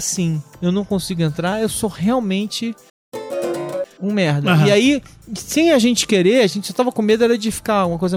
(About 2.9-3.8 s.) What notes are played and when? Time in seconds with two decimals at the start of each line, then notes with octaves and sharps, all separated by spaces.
3.13 C4 A4
3.30 C#4 F4 D#5
3.42 G2 E3 B3 F4 C5 F5
3.54 D3 F3 D#4
3.69 G2 F#3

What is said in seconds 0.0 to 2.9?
assim eu não consigo entrar, eu sou realmente